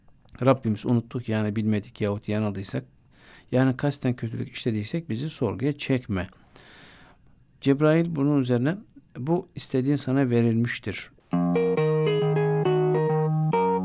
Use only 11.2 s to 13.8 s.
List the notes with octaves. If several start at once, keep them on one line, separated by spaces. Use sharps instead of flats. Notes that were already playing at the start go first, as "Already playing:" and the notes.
F2
A#4
D#3 A#4
G#4
D#3
G#4
D#3 F#4
A#4
D#3
F#2 A#4